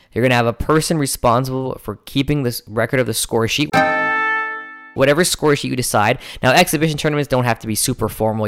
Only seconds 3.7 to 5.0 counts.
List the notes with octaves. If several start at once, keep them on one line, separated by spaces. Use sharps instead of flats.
C4 D#4 A4 G5